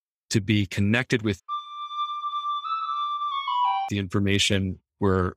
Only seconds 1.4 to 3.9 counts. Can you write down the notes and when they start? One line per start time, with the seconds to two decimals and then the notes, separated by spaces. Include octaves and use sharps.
1.48 D6
2.31 D6
2.64 E6
2.81 D6
3.20 D6
3.31 C#6
3.47 B5
3.64 G5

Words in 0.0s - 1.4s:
to be connected with